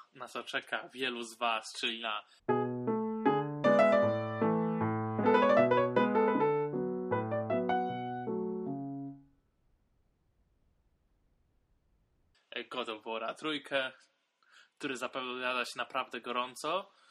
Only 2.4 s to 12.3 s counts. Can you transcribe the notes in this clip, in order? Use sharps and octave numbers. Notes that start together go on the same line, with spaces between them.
B2 G#4
A3
D3 G#4
G#3 B3 D5
E5
D5
A2
E3 A3
A2
G#3
B3 A4
B4
C#5
D5
B2 E5
B4
C#5
G#3 B3 B4
A4
B4
D3
A4
F#3 B3
A2 B4
D5
F#3 B3 E5
F#5
B2
F#3 A3
C#3